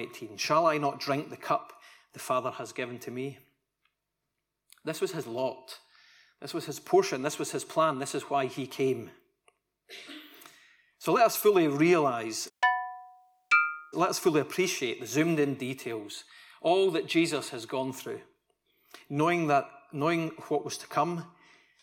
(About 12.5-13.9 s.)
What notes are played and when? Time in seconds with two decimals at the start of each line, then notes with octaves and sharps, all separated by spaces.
12.63 F#5 B5 A6
13.51 D#6 F6 D7 E7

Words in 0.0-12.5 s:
18 Shall I not drink the cup the Father has given to me? This was his lot. This was his portion. This was his plan. This is why he came. So let us fully realize,